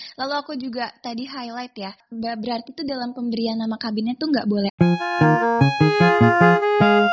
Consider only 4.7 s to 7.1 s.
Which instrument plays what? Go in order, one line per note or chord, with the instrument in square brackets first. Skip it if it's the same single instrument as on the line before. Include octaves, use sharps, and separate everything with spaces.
[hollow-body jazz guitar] F3 [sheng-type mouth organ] G#5
[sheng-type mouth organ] F4
[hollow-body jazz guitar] D#3 [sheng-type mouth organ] A#3
[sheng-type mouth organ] A#3
[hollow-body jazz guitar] C#3 [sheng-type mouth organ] G#5
[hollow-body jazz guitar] D#3 [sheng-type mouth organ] G#4
[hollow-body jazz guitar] F3 [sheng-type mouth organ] F4
[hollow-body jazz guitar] A#2 [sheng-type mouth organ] F4
[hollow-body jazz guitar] F3 [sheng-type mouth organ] G#4
[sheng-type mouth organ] G#4
[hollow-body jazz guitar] G#3 [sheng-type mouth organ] F5